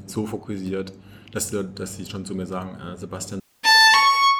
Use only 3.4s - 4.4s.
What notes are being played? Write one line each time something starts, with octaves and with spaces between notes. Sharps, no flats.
A5
C#6